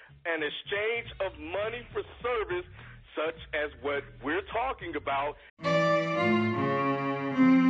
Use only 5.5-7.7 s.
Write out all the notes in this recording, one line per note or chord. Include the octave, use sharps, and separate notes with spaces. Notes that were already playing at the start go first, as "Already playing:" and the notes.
E3 D5
A2 F4
C#3
F3 C4